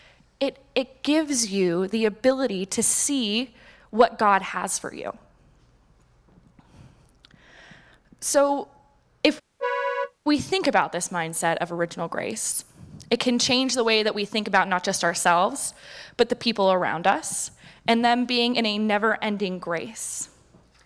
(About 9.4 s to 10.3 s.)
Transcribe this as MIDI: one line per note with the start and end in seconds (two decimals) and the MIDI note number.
9.62 10.04 71
9.62 10.04 73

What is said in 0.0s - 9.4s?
it, it gives you the ability to see what God has for you. So, if